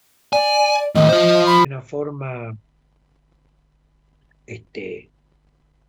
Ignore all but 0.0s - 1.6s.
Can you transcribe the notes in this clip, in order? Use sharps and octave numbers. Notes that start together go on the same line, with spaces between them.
D5 G#5
A2 D#3 D#5
F4 C5
B5